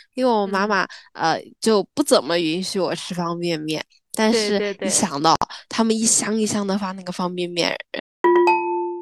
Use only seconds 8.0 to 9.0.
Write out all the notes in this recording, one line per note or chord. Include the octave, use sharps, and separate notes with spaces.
F4
F4
A5